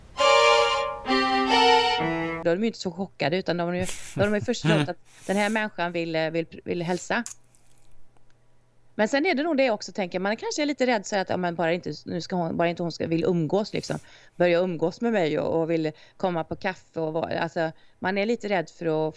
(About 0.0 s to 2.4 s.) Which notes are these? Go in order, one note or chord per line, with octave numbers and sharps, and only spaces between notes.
A#4 C#5 D5 G#5 C6 F6
C4 G4
A4 A#4 F#5
E3